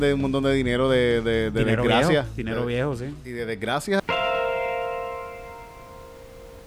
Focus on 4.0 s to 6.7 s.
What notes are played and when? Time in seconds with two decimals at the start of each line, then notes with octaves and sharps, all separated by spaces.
4.09 A#4 C5 E5 F5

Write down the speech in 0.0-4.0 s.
de un montón de dinero de, de, de dinero desgracias? viejo, dinero De- viejo, sí. Y de desgracias